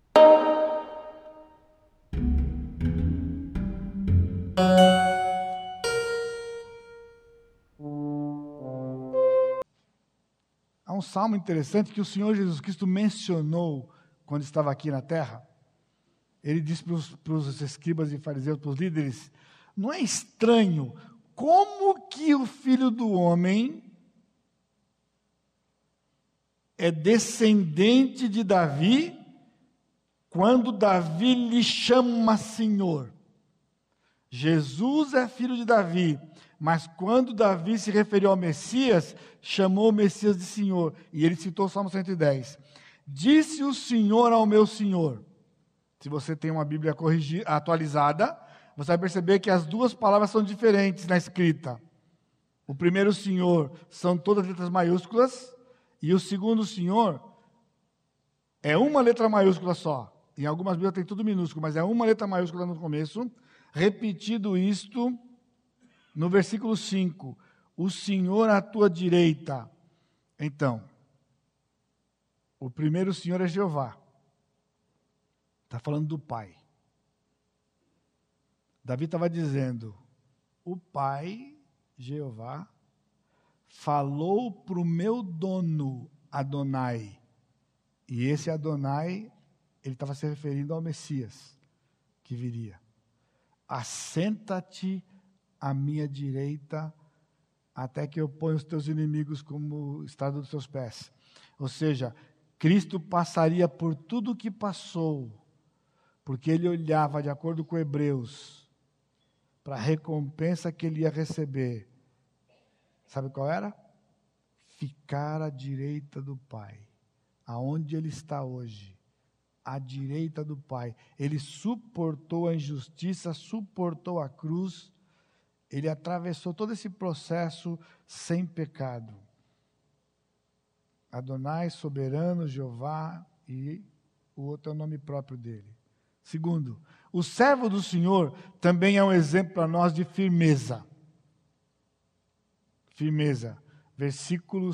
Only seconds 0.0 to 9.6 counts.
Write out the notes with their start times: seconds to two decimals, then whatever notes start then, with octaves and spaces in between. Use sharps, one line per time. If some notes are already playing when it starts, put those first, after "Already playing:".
0.16 D#4
2.13 C#2 B3
2.38 D#3
2.80 E2 E3
2.98 C#4 D#4
3.55 G3
4.07 F2
4.58 F#3
4.78 F#5
5.84 A#4
7.80 D3
8.60 C3
9.14 C5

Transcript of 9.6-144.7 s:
Há um salmo interessante que o Senhor Jesus Cristo mencionou quando estava aqui na terra ele disse para os escribas e fariseus, para os líderes: não é estranho como que o filho do homem é descendente de Davi quando Davi lhe chama Senhor. Jesus é filho de Davi, mas quando Davi se referiu ao Messias, chamou o Messias de Senhor. E ele citou o Salmo 110. Disse o Senhor ao meu Senhor. Se você tem uma Bíblia corrigir, atualizada, você vai perceber que as duas palavras são diferentes na escrita. O primeiro Senhor são todas letras maiúsculas, e o segundo Senhor é uma letra maiúscula só. Em algumas Bíblias tem tudo minúsculo, mas é uma letra maiúscula no começo. Repetido isto no versículo 5: O Senhor à tua direita. Então, o primeiro Senhor é Jeová. Está falando do pai. Davi estava dizendo: o pai, Jeová, falou para o meu dono Adonai. E esse Adonai, ele estava se referindo ao Messias que viria. Assenta-te à minha direita, até que eu ponha os teus inimigos como estrada dos teus pés. Ou seja, Cristo passaria por tudo o que passou porque ele olhava, de acordo com Hebreus, para a recompensa que ele ia receber. Sabe qual era? Ficar à direita do Pai, aonde ele está hoje, à direita do Pai. Ele suportou a injustiça, suportou a cruz, ele atravessou todo esse processo sem pecado. Adonai, soberano, Jeová, e o outro é o nome próprio dele. Segundo, o servo do Senhor também é um exemplo para nós de firmeza. Firmeza. Versículo